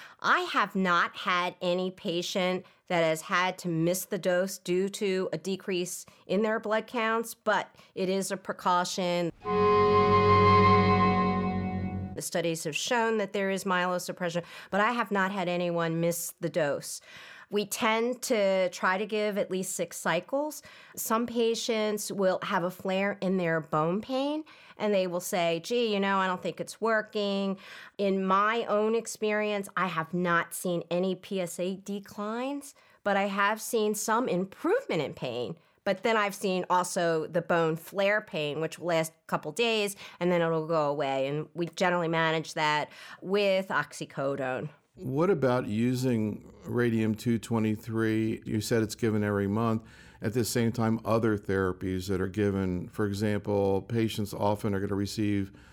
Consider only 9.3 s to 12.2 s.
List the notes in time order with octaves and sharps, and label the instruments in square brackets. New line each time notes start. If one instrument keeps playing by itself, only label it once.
[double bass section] F#1 G2 [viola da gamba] F#3 F#4 [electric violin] G#4 [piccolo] C6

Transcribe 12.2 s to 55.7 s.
The studies have shown that there is myelosuppression, but I have not had anyone miss the dose. We tend to try to give at least six cycles. Some patients will have a flare in their bone pain and they will say, gee, you know, I don't think it's working. In my own experience, I have not seen any PSA declines, but I have seen some improvement in pain. But then I've seen also the bone flare pain, which will last a couple days and then it'll go away. And we generally manage that with oxycodone. What about using radium 223? You said it's given every month. At the same time, other therapies that are given, for example, patients often are going to receive